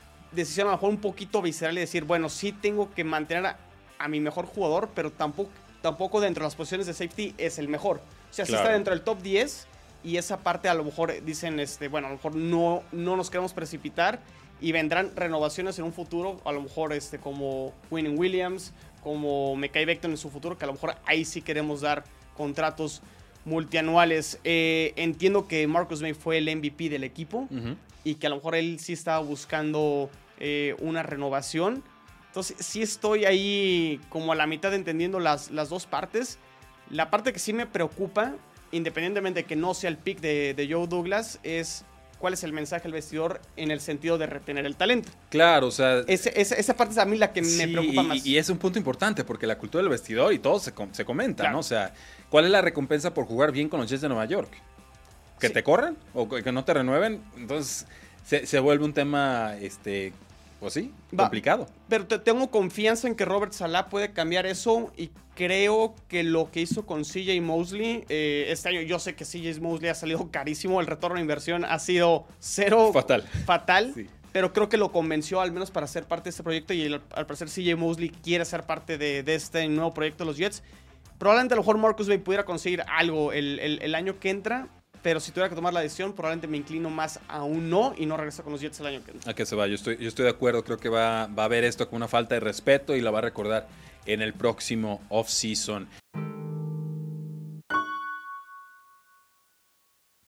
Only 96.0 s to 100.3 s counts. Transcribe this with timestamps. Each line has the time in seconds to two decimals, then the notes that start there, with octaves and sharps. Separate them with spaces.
96.14 D#3 G#3 D4 G4 A4
97.70 C#6 F#6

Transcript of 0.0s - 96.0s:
decisión a lo mejor un poquito visceral y decir, bueno, sí tengo que mantener a, mi mejor jugador, pero tampoco, tampoco dentro de las posiciones de safety es el mejor. O sea, si está dentro del top 10 y esa parte a lo mejor dicen, este, bueno, a lo mejor no, no nos queremos precipitar y vendrán renovaciones en un futuro, a lo mejor este, como Winning Williams, como Mekai Becton en su futuro, que a lo mejor ahí sí queremos dar contratos multianuales. Eh, entiendo que Marcus May fue el MVP del equipo y que a lo mejor él sí estaba buscando eh, una renovación. Entonces, sí estoy ahí como a la mitad entendiendo las, las dos partes. La parte que sí me preocupa, independientemente de que no sea el pick de, Joe Douglas, es cuál es el mensaje al vestidor en el sentido de retener el talento. Claro, o sea... esa parte es a mí la que me preocupa más. Y, es un punto importante porque la cultura del vestidor y todo se, se comenta, ¿no? O sea, ¿Cuál es la recompensa por jugar bien con los Jets de Nueva York? ¿Que te corran o que no te renueven? Entonces se, vuelve un tema, este, pues sí, complicado. Pero te, tengo confianza en que Robert Salah puede cambiar eso y creo que lo que hizo con CJ Mosley eh, este año, yo sé que CJ Mosley ha salido carísimo, el retorno de inversión ha sido cero. Fatal. Fatal. Pero creo que lo convenció al menos para ser parte de este proyecto y al parecer CJ Mosley quiere ser parte de, de este nuevo proyecto de los Jets. Probablemente a lo mejor Marcus May pudiera conseguir algo el, año que entra, pero si tuviera que tomar la decisión, probablemente me inclino más a un no y no regresa con los Jets el año que entra. A que se va, yo estoy, yo estoy de acuerdo, creo que va, va a ver esto como una falta de respeto y la va a recordar en el próximo off-season.